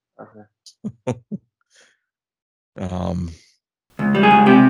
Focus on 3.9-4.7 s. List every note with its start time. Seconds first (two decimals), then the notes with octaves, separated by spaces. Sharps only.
3.99 C#2
4.15 G3
4.23 G#4
4.31 C#2
4.46 C3 G4